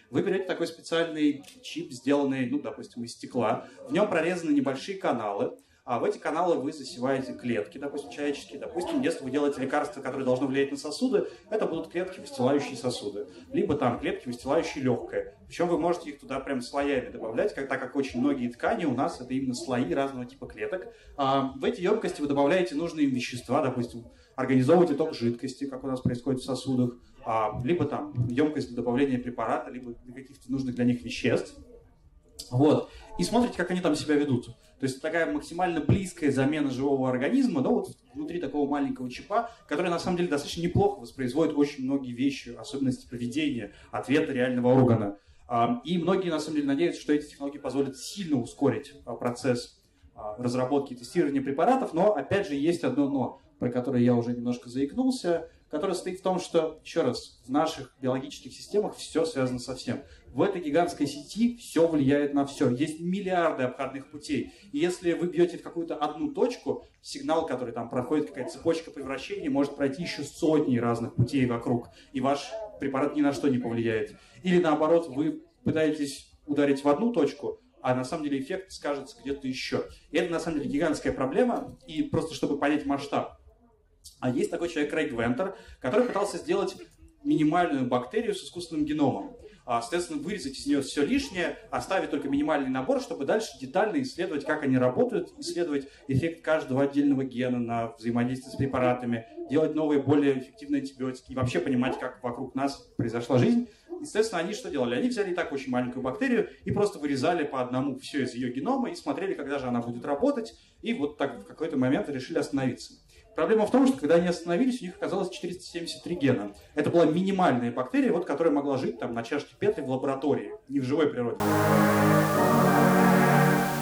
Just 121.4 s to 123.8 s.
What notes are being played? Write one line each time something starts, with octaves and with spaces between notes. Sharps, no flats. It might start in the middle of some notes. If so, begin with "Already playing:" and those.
Already playing: G#2 D#3 G#3
C#5
D5
D3 F#3 A#3 D#5
G5
G#5
G5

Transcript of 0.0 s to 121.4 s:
Вы берете такой специальный чип, сделанный, ну, допустим, из стекла. В нем прорезаны небольшие каналы а в эти каналы вы засеваете клетки, допустим, человеческие. Допустим, если вы делаете лекарство, которое должно влиять на сосуды, это будут клетки, выстилающие сосуды. Либо там клетки, выстилающие легкое. Причем вы можете их туда прям слоями добавлять, как, так как очень многие ткани у нас это именно слои разного типа клеток. А в эти емкости вы добавляете нужные им вещества, допустим, организовываете ток жидкости, как у нас происходит в сосудах, а, либо там емкость для добавления препарата, либо каких-то нужных для них веществ. Вот. И смотрите, как они там себя ведут. То есть такая максимально близкая замена живого организма, да, вот внутри такого маленького чипа, который на самом деле достаточно неплохо воспроизводит очень многие вещи, особенности поведения, ответа реального органа. А, и многие на самом деле надеются, что эти технологии позволят сильно ускорить а, процесс а, разработки и тестирования препаратов, но опять же есть одно но, про которое я уже немножко заикнулся который состоит в том, что, еще раз, в наших биологических системах все связано со всем. В этой гигантской сети все влияет на все. Есть миллиарды обходных путей. И если вы бьете в какую-то одну точку, сигнал, который там проходит, какая-то цепочка превращения, может пройти еще сотни разных путей вокруг, и ваш препарат ни на что не повлияет. Или наоборот, вы пытаетесь ударить в одну точку, а на самом деле эффект скажется где-то еще. И это на самом деле гигантская проблема, и просто чтобы понять масштаб, а есть такой человек Крейг Вентер, который пытался сделать минимальную бактерию с искусственным геномом. А, соответственно, вырезать из нее все лишнее, оставить только минимальный набор, чтобы дальше детально исследовать, как они работают, исследовать эффект каждого отдельного гена на взаимодействие с препаратами, делать новые, более эффективные антибиотики и вообще понимать, как вокруг нас произошла жизнь. Естественно, они что делали? Они взяли и так очень маленькую бактерию и просто вырезали по одному все из ее генома и смотрели, когда же она будет работать, и вот так в какой-то момент решили остановиться. Проблема в том, что когда они остановились, у них оказалось 473 гена. Это была минимальная бактерия, вот, которая могла жить там на чашке Петри в лаборатории. Не в живой природе.